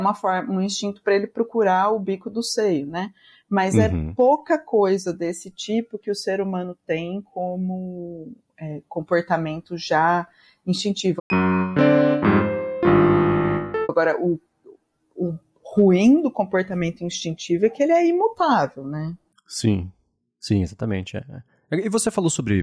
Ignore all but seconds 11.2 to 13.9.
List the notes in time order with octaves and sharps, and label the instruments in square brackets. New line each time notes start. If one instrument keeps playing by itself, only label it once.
[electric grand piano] F#2 F#3 D#7
D3 C4 D5
F2 G#2 G3
C5
G#1 G2 F4
A4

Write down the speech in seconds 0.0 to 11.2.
uma forma, um instinto para ele procurar o bico do seio, né? Mas é uhum. é pouca coisa desse tipo que o ser humano tem como é, comportamento já instintivo.